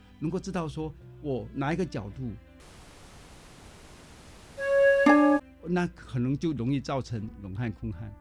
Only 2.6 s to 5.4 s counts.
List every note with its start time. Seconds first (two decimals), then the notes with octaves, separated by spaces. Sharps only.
4.58 C#5
5.06 D4 G#5